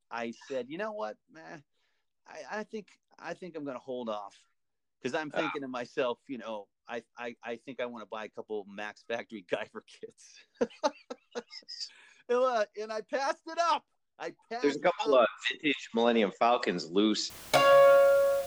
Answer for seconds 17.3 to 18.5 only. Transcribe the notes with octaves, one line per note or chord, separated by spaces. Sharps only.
C#5 F5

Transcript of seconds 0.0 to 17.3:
I said, you know what, man, I, I think, I think I'm going to hold off because I'm thinking to myself, you know, I, I, I think I want to buy a couple Max Factory Guyver kits. and, uh, I passed it up. I passed There's a couple of vintage Millennium Falcons loose